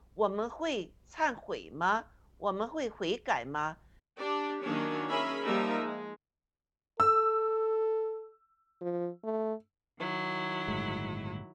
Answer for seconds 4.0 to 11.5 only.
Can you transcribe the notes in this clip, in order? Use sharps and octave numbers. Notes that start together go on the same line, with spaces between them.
D4 G4 D5
D#3 F#3 A#3 C#4 D4 C#5
C#4 G#4 A#4 E5 B5
F3 G3 A#3 D#4 A#4 E5
G#3
A4 E6
F3
A3
D#3 F#3 E4
G1 A2 G#3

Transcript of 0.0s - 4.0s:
我们会忏悔吗？我们会悔改吗？